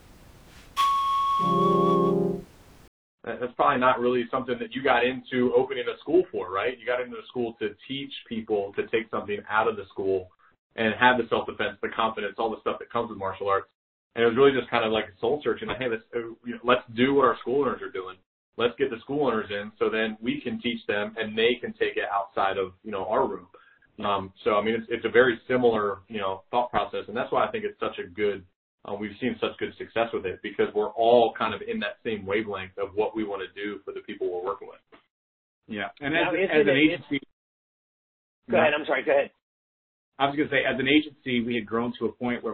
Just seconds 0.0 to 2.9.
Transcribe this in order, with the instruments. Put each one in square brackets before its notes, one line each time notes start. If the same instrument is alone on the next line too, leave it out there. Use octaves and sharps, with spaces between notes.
[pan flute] C#6
[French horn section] C#3 F3 G3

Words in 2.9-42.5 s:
that's probably not really something that you got into opening a school for, right? You got into a school to teach people to take something out of the school and have the self-defense, the confidence, all the stuff that comes with martial arts. And it was really just kind of like a soul searching, like, hey, let's uh, you know, let's do what our school owners are doing. Let's get the school owners in, so then we can teach them, and they can take it outside of you know our room. Um, so I mean, it's, it's a very similar you know thought process, and that's why I think it's such a good. Uh, we've seen such good success with it because we're all kind of in that same wavelength of what we want to do for the people we're working with. Yeah. And Now, as, as an agency, Go ahead. I'm sorry. Go ahead. I was going to say, as an agency, we had grown to a point where